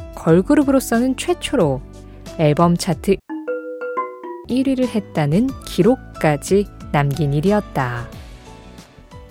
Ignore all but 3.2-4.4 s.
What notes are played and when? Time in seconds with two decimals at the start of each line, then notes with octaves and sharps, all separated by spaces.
3.29 D#4
3.48 B4
3.81 B4
3.97 F#4
4.24 F4